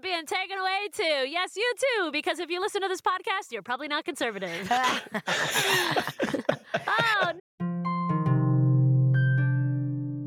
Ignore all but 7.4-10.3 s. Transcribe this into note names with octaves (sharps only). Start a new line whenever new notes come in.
F3
C6
D#3
C3
G6
D4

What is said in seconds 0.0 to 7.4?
being taken away too. Yes, you too, because if you listen to this podcast, you're probably not conservative. oh,